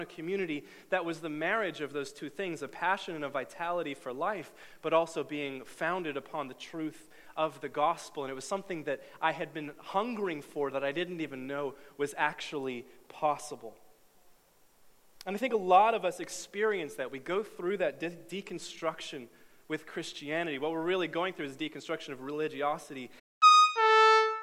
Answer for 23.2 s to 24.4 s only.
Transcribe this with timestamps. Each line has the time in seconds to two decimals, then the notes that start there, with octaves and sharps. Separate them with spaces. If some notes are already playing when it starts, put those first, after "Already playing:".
23.43 D#6
23.78 A4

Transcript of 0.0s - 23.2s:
a community that was the marriage of those two things a passion and a vitality for life, but also being founded upon the truth of the gospel. And it was something that I had been hungering for that I didn't even know was actually possible. And I think a lot of us experience that. We go through that de- deconstruction with Christianity. What we're really going through is deconstruction of religiosity